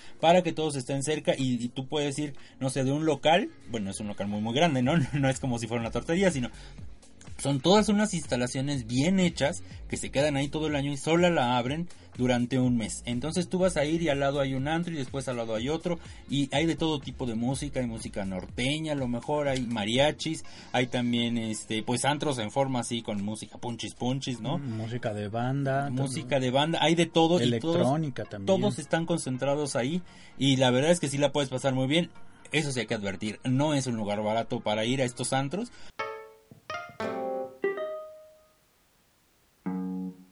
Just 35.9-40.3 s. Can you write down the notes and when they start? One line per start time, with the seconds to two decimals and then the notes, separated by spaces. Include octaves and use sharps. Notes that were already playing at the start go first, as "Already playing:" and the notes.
35.99 A4 C#5 D#5
36.70 D#5 F5
37.00 F#3 G3 A3 C4
37.64 G4
37.77 D#5
39.66 F#2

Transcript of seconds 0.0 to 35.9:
para que todos estén cerca y, y tú puedes ir, no sé, de un local, bueno, es un local muy muy grande, ¿no? No es como si fuera una tortería, sino son todas unas instalaciones bien hechas que se quedan ahí todo el año y solo la abren durante un mes. Entonces tú vas a ir y al lado hay un antro y después al lado hay otro y hay de todo tipo de música, hay música norteña, a lo mejor hay mariachis, hay también este pues antros en forma así con música punchis punchis, ¿no? Música de banda. Música de banda, hay de todo Electrónica y todos, también. todos están concentrados ahí y la verdad es que sí la puedes pasar muy bien. Eso sí hay que advertir, no es un lugar barato para ir a estos antros